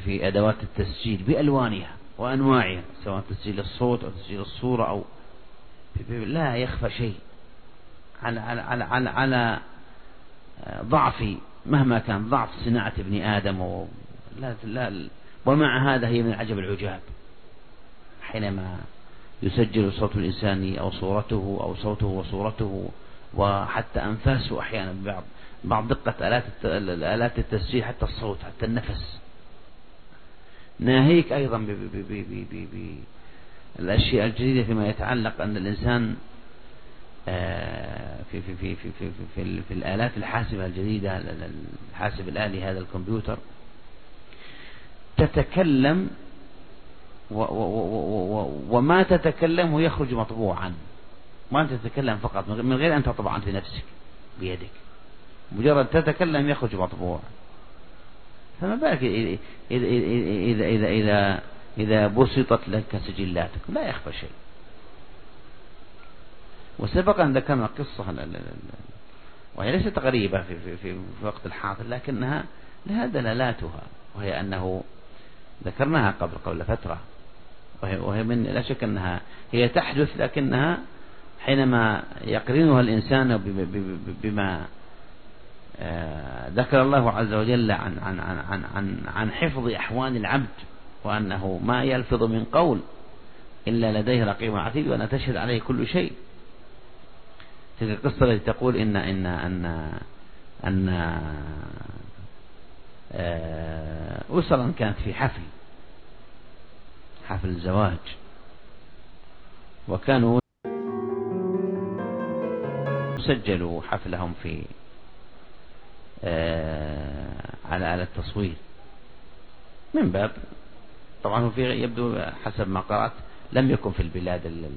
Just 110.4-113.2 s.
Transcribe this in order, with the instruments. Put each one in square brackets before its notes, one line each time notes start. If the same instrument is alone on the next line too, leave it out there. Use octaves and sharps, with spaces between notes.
[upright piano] A#3 G4
A2 F#4
A2 G4
F#3
G3
A2
A#3 C5
E3 C5
A3 B4
C#3 C5
C#3 C#5